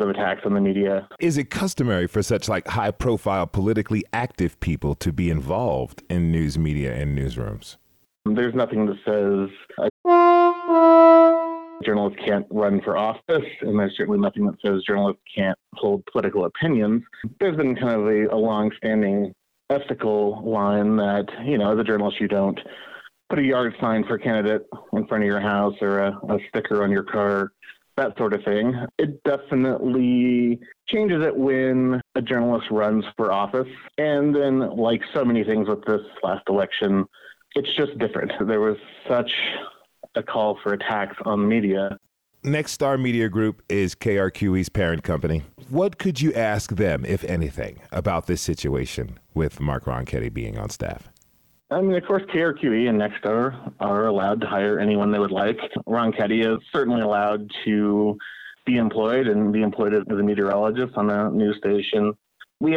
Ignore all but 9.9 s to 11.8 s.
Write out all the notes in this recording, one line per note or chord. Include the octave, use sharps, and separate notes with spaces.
F4
E4